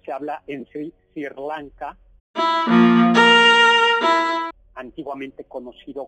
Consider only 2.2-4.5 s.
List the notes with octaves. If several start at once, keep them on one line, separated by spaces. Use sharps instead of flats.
E4
F3 A#3
A#4
E4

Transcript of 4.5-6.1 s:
antiguamente conocido